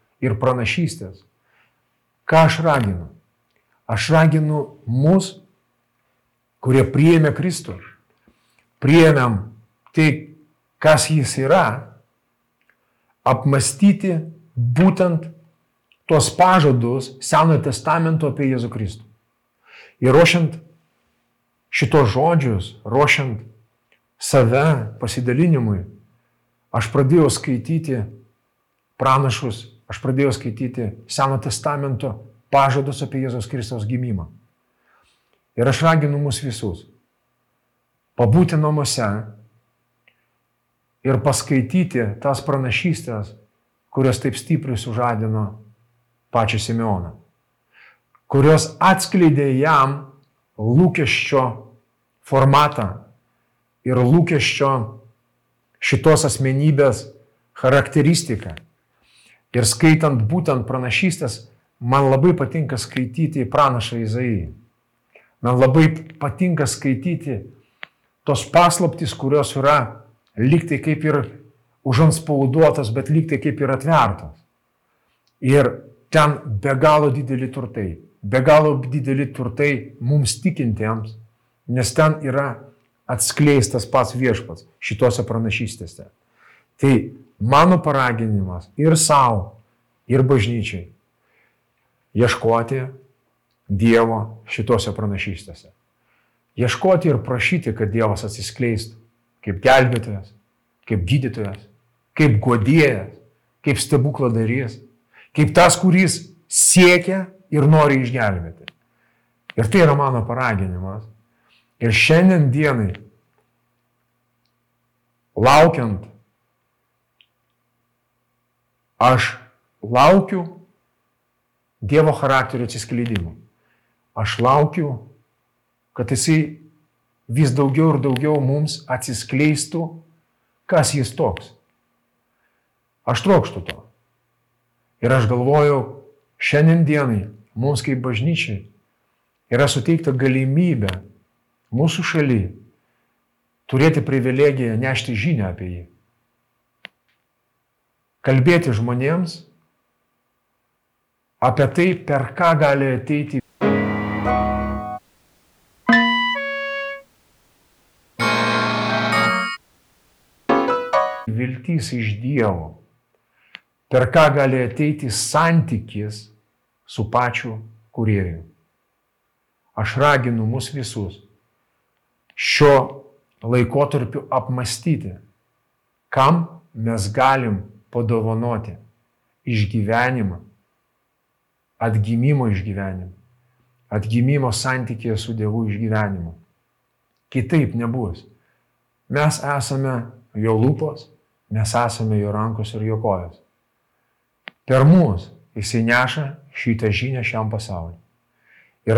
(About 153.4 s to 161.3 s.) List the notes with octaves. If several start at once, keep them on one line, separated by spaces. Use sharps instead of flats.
E2 G#2 C#3 G#3 A#3
C#2 D#5 F#5 C#6
A#3 B5 A6
C#5
A#2 G#3 A3 A#4 C5 C#6 F6 C#7
E5 G5
F#3 A3 A#3 D#6 A#6 C#7
B3 C#4 F4 G4 A4
B4 E6
C#5 D#5 F#5 B5 C#6 D6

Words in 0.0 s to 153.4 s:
ir pranašystės. Ką aš raginu? Aš raginu mus, kurie priėmė Kristų, priėmėm tai, kas jis yra, apmastyti būtent tuos pažadus Senojo testamento apie Jėzų Kristų. Ir ruošiant šitos žodžius, ruošiant save pasidalinimui, aš pradėjau skaityti pranašus, aš pradėjau skaityti Seno testamento pažadus apie Jėzaus Kristaus gimimą. Ir aš raginu mus visus pabūti namuose ir paskaityti tas pranašystės, kurios taip stipriai sužadino pačią Simeoną, kurios atskleidė jam lūkesčio formatą ir lūkesčio šitos asmenybės charakteristiką. Ir skaitant būtent pranašystės, man labai patinka skaityti pranašą Izaiją. Man labai patinka skaityti tos paslaptys, kurios yra liktai kaip ir užanspauduotas, bet liktai kaip ir atvertos. Ir ten be galo dideli turtai be galo dideli turtai mums tikintiems, nes ten yra atskleistas pats viešpats šituose pranašystėse. Tai mano paraginimas ir savo, ir bažnyčiai ieškoti Dievo šituose pranašystėse. Ieškoti ir prašyti, kad Dievas atsiskleistų kaip gelbėtojas, kaip gydytojas, kaip godėjas, kaip stebukladarys, kaip tas, kuris siekia ir nori išgelbėti. Ir tai yra mano paraginimas. Ir šiandien dienai, laukiant, aš laukiu Dievo charakterio atsiskleidimų. Aš laukiu, kad jisai vis daugiau ir daugiau mums atsiskleistų, kas jis toks. Aš trokštų to. Ir aš galvoju, šiandien dienai mums kaip bažnyčiai yra suteikta galimybė mūsų šaly turėti privilegiją nešti žinią apie jį. kalbėti žmonėms apie tai, per ką gali ateiti